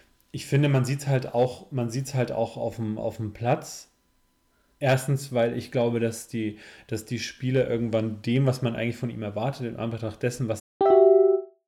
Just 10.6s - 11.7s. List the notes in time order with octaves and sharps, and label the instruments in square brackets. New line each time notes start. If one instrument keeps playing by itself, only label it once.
[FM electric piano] G4
E5
F#4